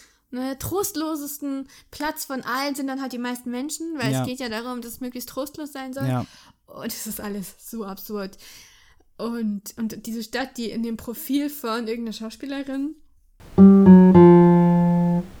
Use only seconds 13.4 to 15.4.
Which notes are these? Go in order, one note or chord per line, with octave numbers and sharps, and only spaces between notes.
G3
F#3
F3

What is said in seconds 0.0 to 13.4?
ne, trostlosesten Platz von allen sind dann halt die meisten Menschen, weil Ja. es geht ja darum, dass es möglichst trostlos sein soll. Ja. Und es ist alles so absurd. Und, und diese Stadt, die in dem Profil von irgendeiner Schauspielerin